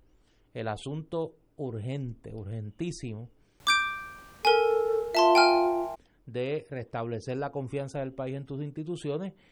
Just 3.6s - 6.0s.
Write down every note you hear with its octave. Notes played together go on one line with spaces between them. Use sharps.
D6 G6 D7
A4 A#4 G#5
F4 E5 A5 C6
G5 G#5 F6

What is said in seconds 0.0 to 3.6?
el asunto urgente, urgentísimo,